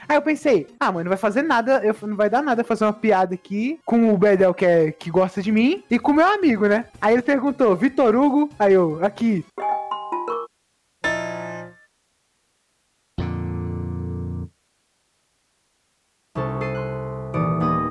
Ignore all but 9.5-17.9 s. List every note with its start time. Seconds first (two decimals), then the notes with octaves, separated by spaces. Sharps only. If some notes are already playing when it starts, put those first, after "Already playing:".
9.58 G4 D#5 G#5
9.69 D#5 G5
9.91 C6
10.12 F4 A5
10.28 A#4 C#6 D6
11.04 A#2 F3 D#4 E4 A6
13.18 F2 A#2 D3
16.35 C2 C3 C#4 A4
16.61 A4 C7 D#7
16.75 C6 F#6
17.34 D#1 E3 D5 D#6 C#7 D7
17.60 D#2 B3 D#6 A#6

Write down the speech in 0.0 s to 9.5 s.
Aí eu pensei, ah, mano, não vai fazer nada, eu, não vai dar nada fazer uma piada aqui com o Bedel que, é, que gosta de mim e com o meu amigo, né? Aí ele perguntou, Vitor Hugo, aí eu, aqui.